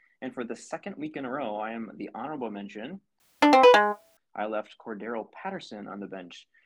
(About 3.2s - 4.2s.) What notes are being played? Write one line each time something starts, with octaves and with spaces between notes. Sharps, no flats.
D4
C4
B4
G#3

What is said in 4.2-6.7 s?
I left Cordarrelle Patterson on the bench,